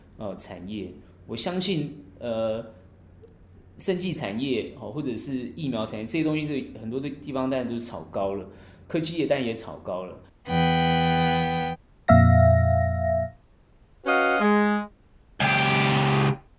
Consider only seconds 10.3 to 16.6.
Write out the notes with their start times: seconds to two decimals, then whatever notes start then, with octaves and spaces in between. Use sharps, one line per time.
10.48 E2 B3 G5
12.08 F2 A#2 E5 F5 A#6
14.06 C#4 F#4 B4 D#5 F5 F#5
14.40 G#3
15.40 C#2 G4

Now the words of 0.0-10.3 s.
呃产业？我相信呃，生技产业哦，或者是疫苗产业这些东西，对很多的地方当然都是炒高了，科技业当然也炒高了。